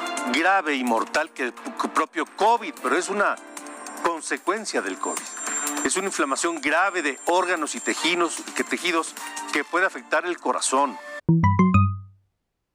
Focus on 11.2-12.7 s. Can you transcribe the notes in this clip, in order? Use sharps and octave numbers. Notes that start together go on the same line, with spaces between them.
E3
G2 B5
F#3 C6
G2 D#6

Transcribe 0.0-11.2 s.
grave y mortal que el propio COVID, pero es una consecuencia del COVID. Es una inflamación grave de órganos y tejidos que, puede afectar el corazón,